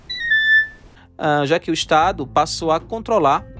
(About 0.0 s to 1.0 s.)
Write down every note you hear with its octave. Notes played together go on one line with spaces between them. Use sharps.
B6
A#6
A6